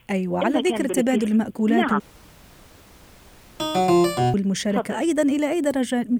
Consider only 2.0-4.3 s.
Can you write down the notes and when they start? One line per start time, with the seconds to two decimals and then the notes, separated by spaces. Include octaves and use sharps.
3.60 D#4
3.75 F#3
3.88 F3
4.04 D5
4.17 B2